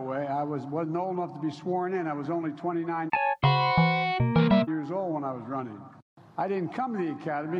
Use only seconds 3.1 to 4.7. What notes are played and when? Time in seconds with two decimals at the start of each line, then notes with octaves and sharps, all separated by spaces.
3.13 C#5 G#5 A5
3.44 C#3 F#4 C5 B5 C6
3.78 E3
4.20 B2 A#3
4.36 C2 E3 A#4
4.51 C3 G3 E5